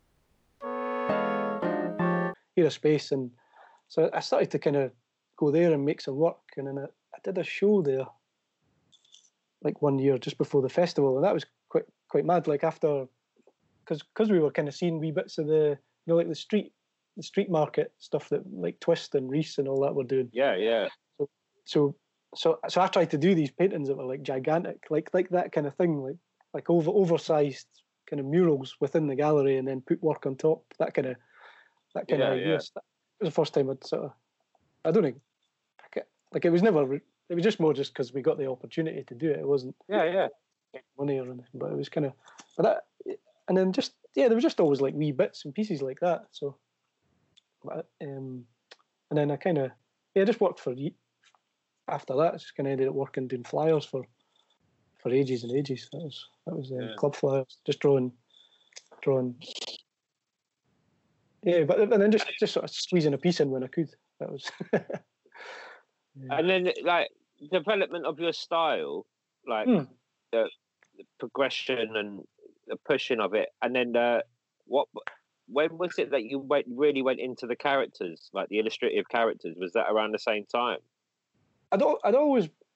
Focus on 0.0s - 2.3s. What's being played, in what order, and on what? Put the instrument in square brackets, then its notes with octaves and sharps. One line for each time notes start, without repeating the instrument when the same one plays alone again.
[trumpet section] B3 A4 C#5
[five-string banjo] E3 D#5 A5 [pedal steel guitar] G#3 F5
[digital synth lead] F3 [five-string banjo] G#3 D#4 [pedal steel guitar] D4 F#4
[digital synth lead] F3 [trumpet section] A3 G4 C#5 [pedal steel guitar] A5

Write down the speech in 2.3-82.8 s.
he had a space, and so I started to kind of go there and make some work, and then I, I did a show there, like one year just before the festival, and that was quite quite mad. Like after, because because we were kind of seeing wee bits of the you know like the street the street market stuff that like Twist and Reas and all that were doing Yeah, yeah. so so so so I tried to do these paintings that were like gigantic, like like that kind of thing, like like over oversized kind of murals within the gallery, and then put work on top. That kind of that kind Yeah, of idea. yeah. That was the first time I'd sort of. I don't think, like it, was never. It was just more just because we got the opportunity to do it. It wasn't Yeah, yeah. money or anything, but it was kind of. But that, and then just yeah, there was just always like wee bits and pieces like that. So, but, um, and then I kind of yeah, just worked for after that. I just kind of ended up working doing flyers for for ages and ages. That was that was um, Yeah. club flyers, just drawing, drawing. Yeah, but and then just just sort of squeezing a piece in when I could. That was. And then like development of your style, like Hmm. the, the progression and the pushing of it, and then uh, what? When was it that you went really went into the characters, like the illustrative characters? Was that around the same time? I'd I'd always,